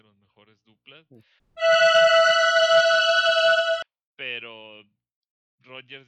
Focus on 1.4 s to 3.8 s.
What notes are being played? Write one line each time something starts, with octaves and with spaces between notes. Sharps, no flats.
E5 F#6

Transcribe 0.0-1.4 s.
los mejores duplas.